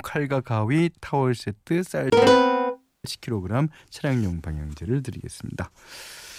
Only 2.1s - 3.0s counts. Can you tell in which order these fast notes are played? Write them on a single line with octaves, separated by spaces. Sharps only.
A#4 B3 C4 B4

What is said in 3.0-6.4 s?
10kg, 차량용 방향제를 드리겠습니다.